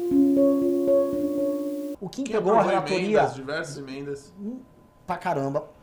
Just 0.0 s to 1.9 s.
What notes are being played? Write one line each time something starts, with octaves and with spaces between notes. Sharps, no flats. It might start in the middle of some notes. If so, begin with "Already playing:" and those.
Already playing: F4
C#4
C#5
F4
C#5
D4
C#5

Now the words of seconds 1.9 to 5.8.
O Kim Quem pegou a relatoria emendas, diversas emendas. pra caramba.